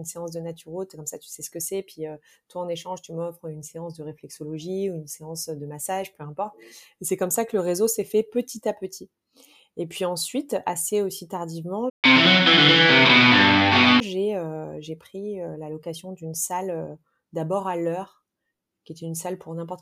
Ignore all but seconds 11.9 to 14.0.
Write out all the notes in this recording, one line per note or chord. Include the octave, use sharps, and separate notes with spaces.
C3
E3
F#3
E3
D3
E3
C3
A2
B2
G2
B2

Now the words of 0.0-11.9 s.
une séance de naturo, comme ça tu sais ce que c'est, puis euh, toi en échange tu m'offres une séance de réflexologie ou une séance de massage, peu importe. C'est comme ça que le réseau s'est fait petit à petit. Et puis ensuite, assez aussi tardivement,